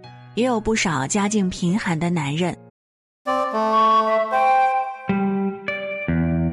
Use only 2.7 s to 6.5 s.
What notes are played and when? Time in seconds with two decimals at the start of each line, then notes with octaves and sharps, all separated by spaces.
3.27 C4 D5
3.52 A3
3.72 C#6
4.06 E5
4.32 C5 G5
5.09 G3
5.68 D5
6.08 E2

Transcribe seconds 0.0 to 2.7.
也有不少家境贫寒的男人，